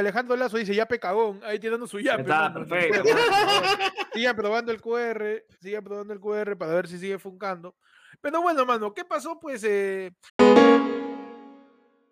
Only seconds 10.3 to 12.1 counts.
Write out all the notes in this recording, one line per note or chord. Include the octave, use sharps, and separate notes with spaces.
G#3 B3
A#3 C#4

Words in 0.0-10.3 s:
Alejandro Lazo dice yape cagón. Ahí tirando su yape. Está mano. perfecto. Sigue probando el QR, sigue probando el QR para ver si sigue funcando. Pero bueno, mano, ¿qué pasó? Pues eh,